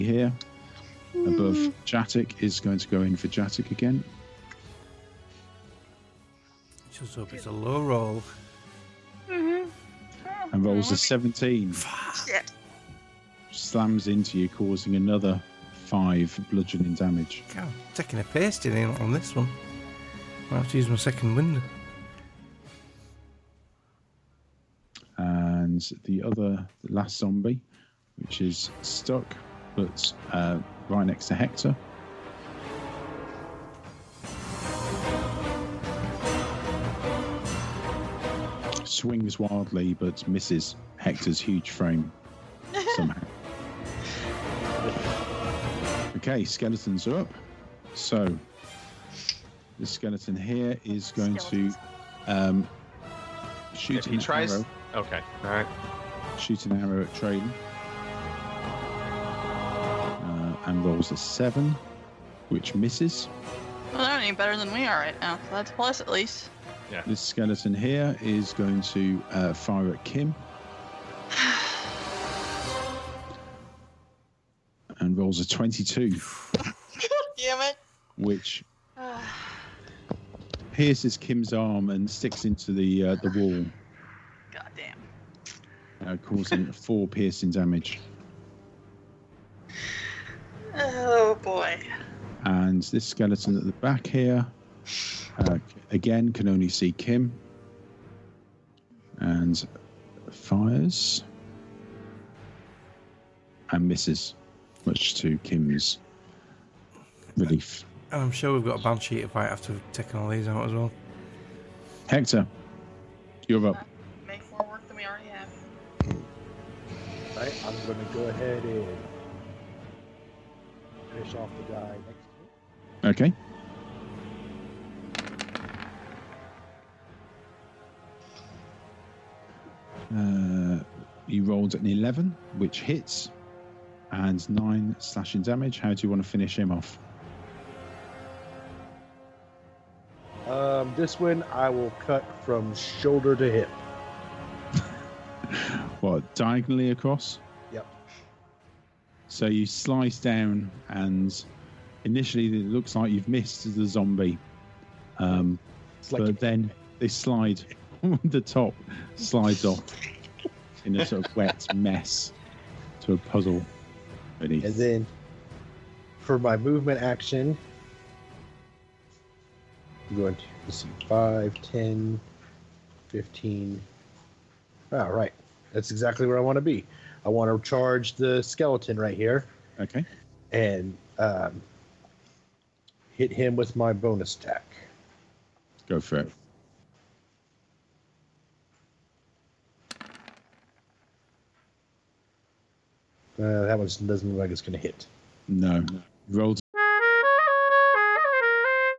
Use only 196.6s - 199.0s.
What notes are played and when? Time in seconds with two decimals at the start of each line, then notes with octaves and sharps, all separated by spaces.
196.76 G#4
197.00 A#4
197.23 C#5
197.39 D#5
197.47 C#5
197.70 C#5
197.95 G#4
198.17 D#5
198.25 C#5
198.33 C5
198.41 A#4
198.65 C5